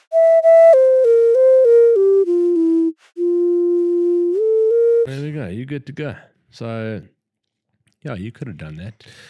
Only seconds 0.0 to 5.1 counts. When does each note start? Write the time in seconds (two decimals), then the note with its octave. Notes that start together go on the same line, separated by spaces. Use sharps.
0.13 E5
0.43 E5
0.73 C5
1.05 A#4
1.35 C5
1.65 A#4
1.96 G4
2.26 F4
2.56 E4
3.18 F4
4.40 A4
4.71 A#4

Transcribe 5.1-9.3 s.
there we go. You're good to go. So yeah, you could have done that.